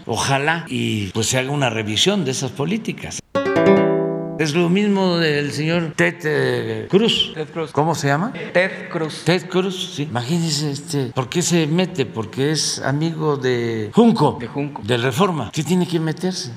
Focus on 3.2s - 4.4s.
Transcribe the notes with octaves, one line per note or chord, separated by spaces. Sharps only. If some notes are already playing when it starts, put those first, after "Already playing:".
C#4
G4
E3
G3
E3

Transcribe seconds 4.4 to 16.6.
Es lo mismo del señor Ted eh, Cruz. Ted Cruz. ¿Cómo se llama? Ted Cruz. Ted Cruz, sí. Imagínense, este, ¿por qué se mete? Porque es amigo de Junco. De Junco. De Reforma. ¿Qué tiene que meterse?